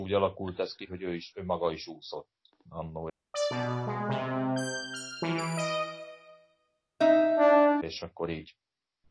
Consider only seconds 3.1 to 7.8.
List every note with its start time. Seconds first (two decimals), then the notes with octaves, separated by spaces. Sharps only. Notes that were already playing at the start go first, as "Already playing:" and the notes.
3.34 D5
3.51 B2
3.87 G#3
4.09 C3
4.56 G6
4.94 F6
5.22 E3
5.38 D7
5.57 D#5
7.00 D#4 E5
7.39 D4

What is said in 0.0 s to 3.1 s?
úgy alakult ez ki, hogy ő is, ő maga is úszott annó,